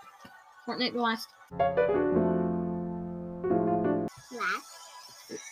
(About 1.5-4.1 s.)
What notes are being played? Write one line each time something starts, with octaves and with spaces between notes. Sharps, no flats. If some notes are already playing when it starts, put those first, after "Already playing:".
Already playing: F2 C#3
C#5 F5
B4 D5
G#4
D4 F#4
F2 F3 A3
F#4
A2 F3 G#3 F4
F4
D4 F#4